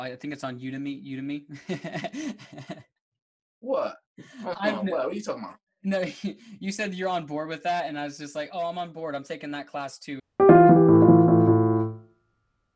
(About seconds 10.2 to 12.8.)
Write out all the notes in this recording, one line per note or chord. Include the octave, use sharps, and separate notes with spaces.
G4
E3 F4
E3
G4
A2
F4
E3
A2
A2